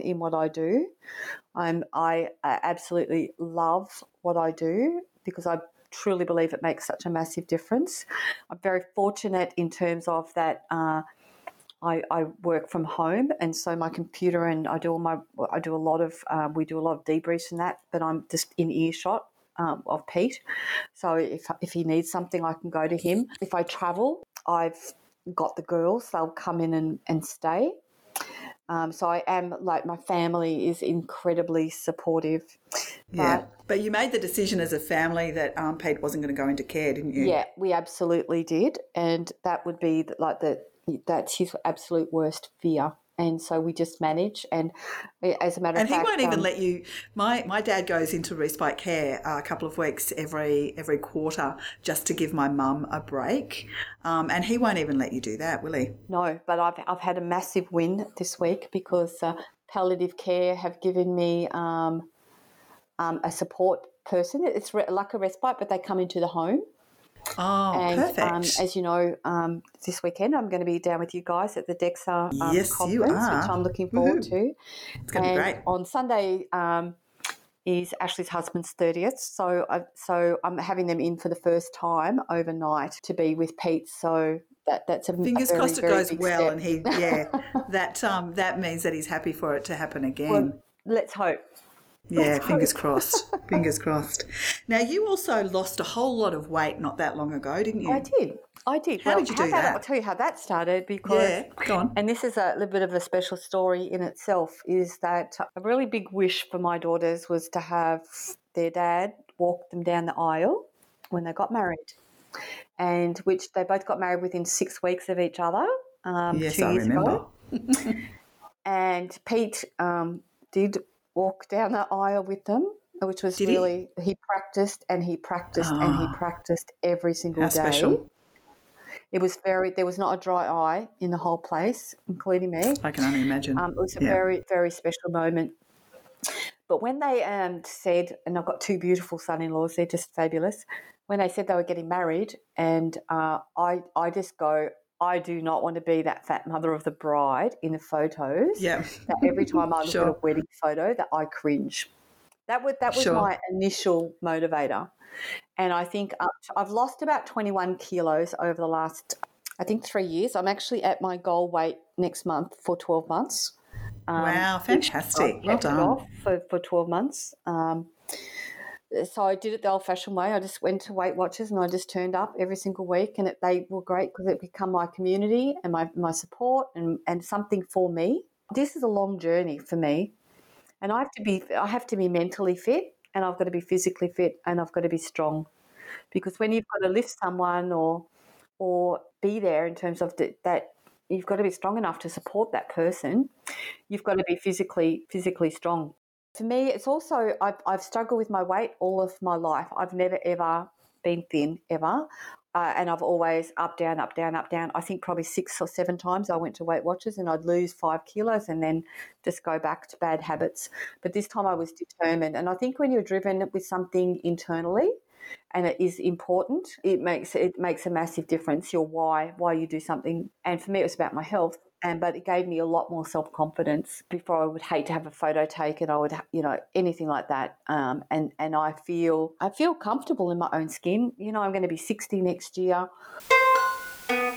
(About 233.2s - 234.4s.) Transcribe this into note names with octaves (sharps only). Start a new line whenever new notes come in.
C5
F#6
B3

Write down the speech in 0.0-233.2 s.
in what I do. I'm I absolutely love what I do because I truly believe it makes such a massive difference. I'm very fortunate in terms of that. Uh, I, I, work from home, and so my computer and I do all my I do a lot of um, we do a lot of debriefs and that, but I'm just in earshot um, of Pete. So if if he needs something, I can go to him. If I travel, I've got the girls; they'll come in and, and stay. Um, so I am like my family is incredibly supportive. Yeah, but, but, you made the decision as a family that um, Pete wasn't going to go into care, didn't you? Yeah, we absolutely did, and that would be like the that's his absolute worst fear and so we just manage. And as a matter and of fact, and he won't even um, let you. My my dad goes into respite care a couple of weeks every every quarter just to give my mum a break, um, and he won't even let you do that, will he? No, but I've I've had a massive win this week because uh, palliative care have given me um, um a support person. It's re- like a respite, but they come into the home. Oh, and, um, perfect. Um, as you know, um, this weekend I'm going to be down with you guys at the DEXA um, yes, conference, which I'm looking forward Woo-hoo. to. It's going to be great. On Sunday um, is Ashley's husband's 30th, so I, so I'm having them in for the first time overnight to be with Pete. So that that's a fingers a very, crossed it goes well, step. and he yeah that um that means that he's happy for it to happen again. Well, let's hope. Yeah, fingers crossed. fingers crossed. Now, you also lost a whole lot of weight not that long ago, didn't you? I did. I did. How well, did you do that? that? I'll tell you how that started because, yeah, go on. and this is a little bit of a special story in itself, is that a really big wish for my daughters was to have their dad walk them down the aisle when they got married, and which they both got married within six weeks of each other. Um, yes, two I years remember. Ago. and Pete um, did walk down the aisle with them, which was Did really he? he? practiced and he practiced and he practiced every single How day. special. It was very. There was not a dry eye in the whole place, including me. I can only imagine. Um, it was a Yeah. very, very special moment. But when they um, said, and I've got two beautiful son-in-laws, they're just fabulous. When they said they were getting married, and uh, I, I just go, I do not want to be that fat mother of the bride in the photos. Yeah. That every time I look Sure. at a wedding photo, that I cringe. That would that was Sure. my initial motivator, and I think up to- I've lost about twenty one kilos over the last, I think three years. I'm actually at my goal weight next month for twelve months. Um, wow, fantastic. Well done. for, for 12 months. Um, so I did it the old fashioned way. I just went to Weight Watchers and I just turned up every single week, and it, they were great because it became my community and my, my support and, and something for me. This is a long journey for me, and I have to be I have to be mentally fit, and I've got to be physically fit, and I've got to be strong, because when you've got to lift someone or or be there in terms of the, that you've got to be strong enough to support that person. You've got to be physically physically strong. For me, it's also I've, I've struggled with my weight all of my life. I've never ever been thin ever, uh, and I've always up down up down up down. I think probably six or seven times I went to Weight Watchers and I'd lose five kilos and then just go back to bad habits. But this time I was determined, and I think when you're driven with something internally, and it is important. It makes it makes a massive difference. Your why, why you do something, and for me, it was about my health. And but it gave me a lot more self confidence. Before I would hate to have a photo taken, I would, you know, anything like that. Um, and and I feel I feel comfortable in my own skin. You know, I'm going to be 60 next year.